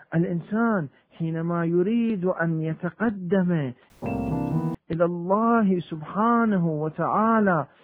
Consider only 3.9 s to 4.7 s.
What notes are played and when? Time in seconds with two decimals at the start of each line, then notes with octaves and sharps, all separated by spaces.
4.02 C2 A2 C3 A#3 E7
4.28 C3 E3 A#3 D4
4.49 D#3 E3 A#3 B3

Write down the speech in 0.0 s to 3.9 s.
الإنسان حينما يريد أن يتقدم